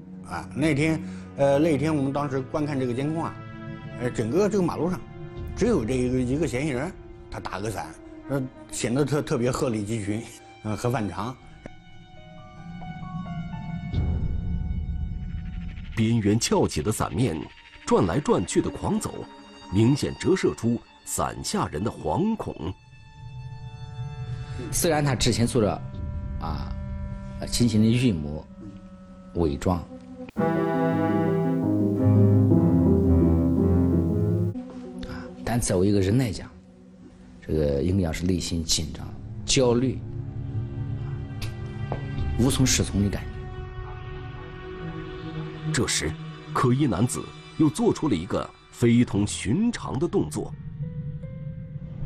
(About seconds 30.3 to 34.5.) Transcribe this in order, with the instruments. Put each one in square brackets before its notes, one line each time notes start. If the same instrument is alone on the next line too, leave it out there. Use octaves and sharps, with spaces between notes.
[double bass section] E3 [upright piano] G3
[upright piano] G4
C4
G#2
G3
G4
C4
G#2
G3
[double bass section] G#2 [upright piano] C3
[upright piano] G3
C3
[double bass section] F2 [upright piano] E3
[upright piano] C3
G3
[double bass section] E2 [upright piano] C3
[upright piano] E3
C3
[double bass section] F2 [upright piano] G3
[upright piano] C3
E3
[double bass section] G#2 [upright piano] G#3
[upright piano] F3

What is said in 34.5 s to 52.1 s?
啊，但作为一个人来讲，这个应该是内心紧张、焦虑、无从适从的感觉。这时，可疑男子又做出了一个。非同寻常的动作，